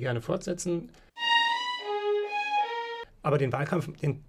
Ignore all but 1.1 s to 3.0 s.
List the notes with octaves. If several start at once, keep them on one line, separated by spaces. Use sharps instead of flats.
A#5
B5
G#4
G#5
A#4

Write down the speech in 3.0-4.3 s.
Aber den Wahlkampf, den,